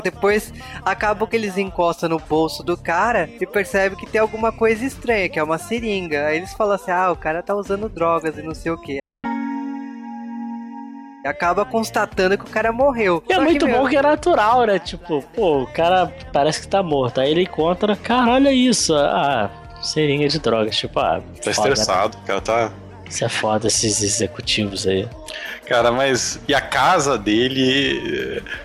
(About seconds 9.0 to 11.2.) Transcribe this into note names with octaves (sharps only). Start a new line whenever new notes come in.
A#3 C#4 G#5 A#5